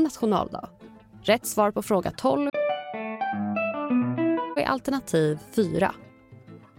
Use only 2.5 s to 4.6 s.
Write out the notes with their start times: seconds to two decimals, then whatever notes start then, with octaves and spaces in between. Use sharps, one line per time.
2.54 D5
2.69 F#5
2.94 A3
3.21 G5
3.33 G#2
3.56 E5
3.74 D4
3.90 B3
4.02 B2
4.18 E4
4.37 B4